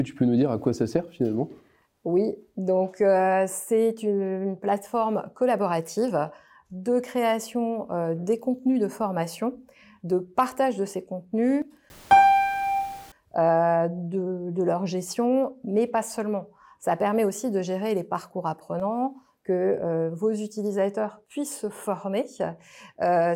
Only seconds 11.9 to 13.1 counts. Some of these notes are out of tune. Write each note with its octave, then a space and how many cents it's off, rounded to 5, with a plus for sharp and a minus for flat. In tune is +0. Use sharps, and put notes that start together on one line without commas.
G5 +5